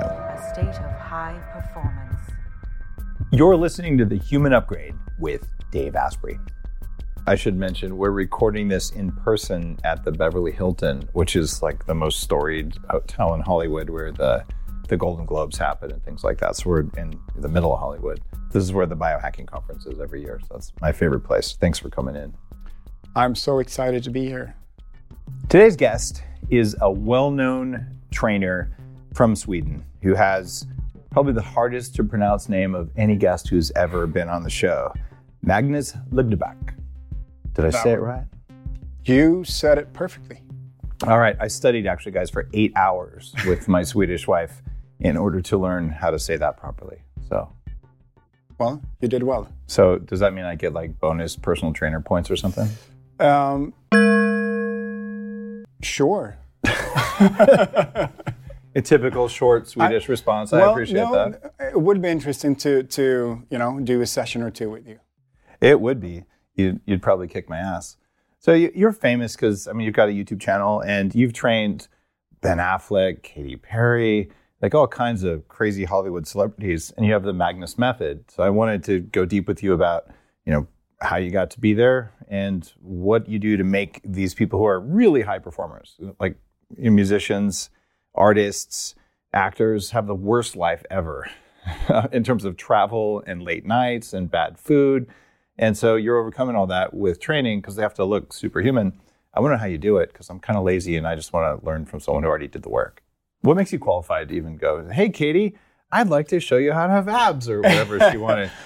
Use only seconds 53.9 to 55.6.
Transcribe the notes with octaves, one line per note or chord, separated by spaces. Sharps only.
G#3 A#4 G#6